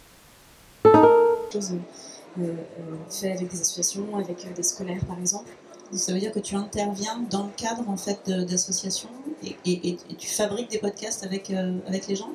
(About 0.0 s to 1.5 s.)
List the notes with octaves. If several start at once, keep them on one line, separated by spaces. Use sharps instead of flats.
A4
D#4
A#4